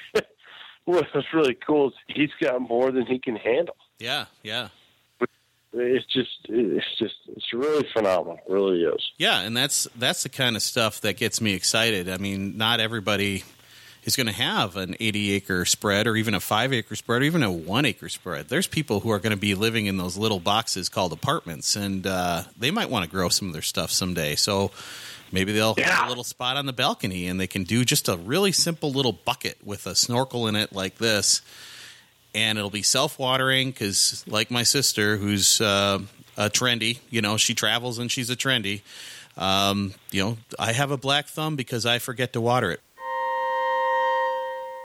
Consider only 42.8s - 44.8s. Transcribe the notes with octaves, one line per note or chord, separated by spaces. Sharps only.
C5 A#5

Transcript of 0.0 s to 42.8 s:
what's really cool is he's got more than he can handle. yeah, yeah. It's just, it's just, it's really phenomenal. It really is. Yeah, and that's that's the kind of stuff that gets me excited. I mean, not everybody is going to have an 80 acre spread or even a 5 acre spread or even a 1 acre spread. There's people who are going to be living in those little boxes called apartments and uh, they might want to grow some of their stuff someday. So maybe they'll have a little spot on the balcony and they can do just a really simple little bucket with a snorkel in it like this. And it'll be self-watering because like my sister who's uh, a trendy you know she travels and she's a trendy um, you know i have a black thumb because i forget to water it.